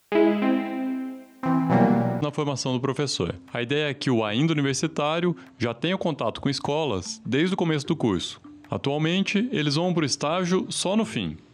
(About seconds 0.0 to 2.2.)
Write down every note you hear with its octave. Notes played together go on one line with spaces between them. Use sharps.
G#3 E4
C4
E3 C4
B2 E3 F#3 G3 A#3